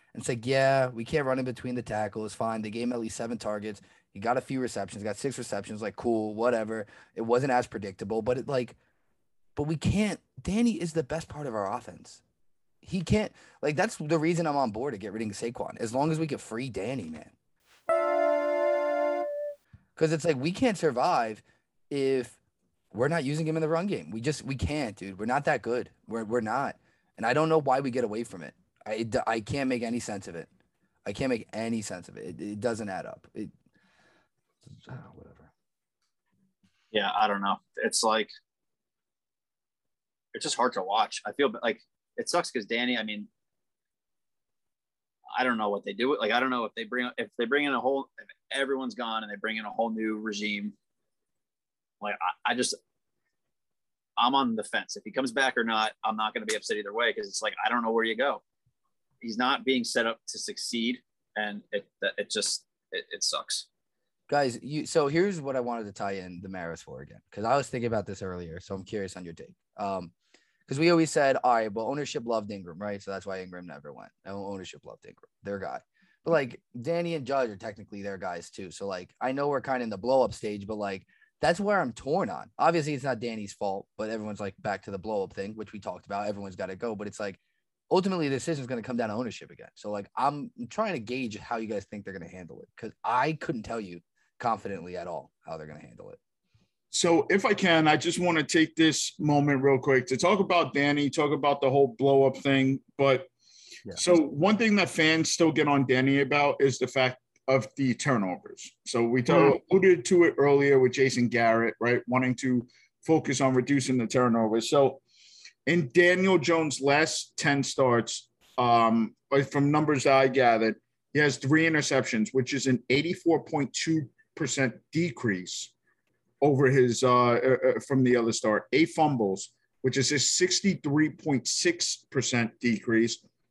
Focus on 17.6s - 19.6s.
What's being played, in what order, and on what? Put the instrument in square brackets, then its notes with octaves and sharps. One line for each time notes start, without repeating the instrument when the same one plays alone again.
[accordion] D4 F4 F5 [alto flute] D5 [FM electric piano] E5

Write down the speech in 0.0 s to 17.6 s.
and it's like, yeah, we can't run in between the tackles. Fine. They gave him at least seven targets. He got a few receptions, got six receptions. Like, cool, whatever. It wasn't as predictable, but it like, but we can't. Danny is the best part of our offense. He can't like that's the reason I'm on board to get rid of Saquon. As long as we can free Danny, man.